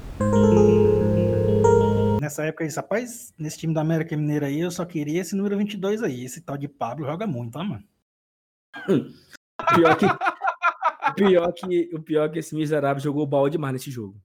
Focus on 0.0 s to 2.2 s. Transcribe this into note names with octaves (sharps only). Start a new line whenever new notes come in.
G#2 C5
G#3 A#4
A4
F3
G#4
F3
G#2
G#2
F3
G#2
G#3
G#3 A#4
G#3
G#3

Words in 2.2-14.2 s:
Nessa época, isso, rapaz, nesse time da América Mineira aí, eu só queria esse número 22 aí. Esse tal de Pablo joga muito, ó, mano. Pior que, o pior que, o pior que esse miserável jogou bola demais nesse jogo.